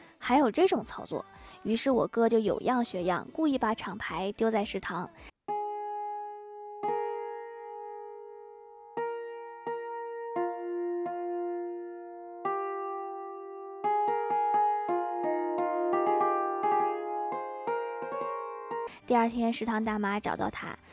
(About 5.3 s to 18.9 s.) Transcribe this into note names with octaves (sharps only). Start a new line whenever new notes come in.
G#4
G#4 A#4
A#4
A#4
F4
F4
G4
G#4
A#4
G#4
G#4
F4
D#4
F4
G4
G#4
G4
G#4
G4
G#4
C5
A#4
C5
C#5
C5
A#4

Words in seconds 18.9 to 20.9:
第二天，食堂大妈找到他